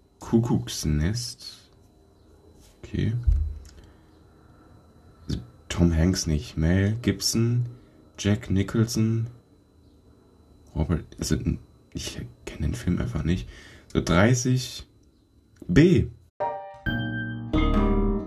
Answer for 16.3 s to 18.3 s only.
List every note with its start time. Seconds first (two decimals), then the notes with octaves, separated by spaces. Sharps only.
16.40 D5 G5 A#5
16.86 B1 A#2 G6
17.53 D1 F#2 D#4 D#6 C7
17.74 G#2 G3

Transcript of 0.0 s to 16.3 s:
Kuckucksnest? Okay. Tom Hanks nicht. Mel Gibson, Jack Nicholson, Robert, also ich kenne den Film einfach nicht. So 30 B.